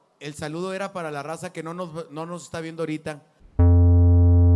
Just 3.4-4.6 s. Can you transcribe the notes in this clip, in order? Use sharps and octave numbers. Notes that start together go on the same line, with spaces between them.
F2